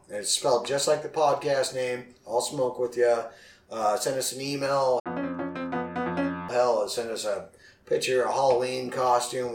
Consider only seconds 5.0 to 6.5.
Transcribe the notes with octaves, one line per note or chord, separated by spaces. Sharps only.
F2 B3
C#4
C4
F2 C#4
C4
F2 B3
B3
F2
C#4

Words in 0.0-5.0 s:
It's spelled just like the podcast name, all smoke with you. Uh, send us an email.